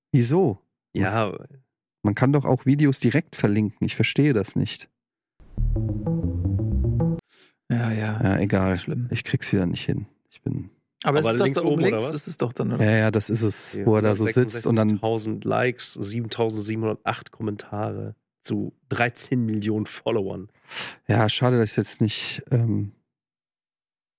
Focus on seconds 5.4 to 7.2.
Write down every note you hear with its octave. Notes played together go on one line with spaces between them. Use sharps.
D#1
A2
G#2
E3
F2
G2
A2
C2
A#2
E3